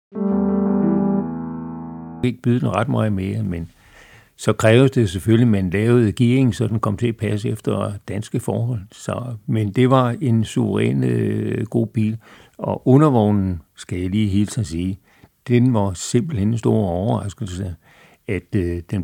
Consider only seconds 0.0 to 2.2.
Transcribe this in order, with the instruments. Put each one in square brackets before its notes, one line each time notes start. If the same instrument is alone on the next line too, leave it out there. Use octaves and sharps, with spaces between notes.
[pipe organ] G3 [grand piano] A3
[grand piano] E2
A3
E2
E3
E3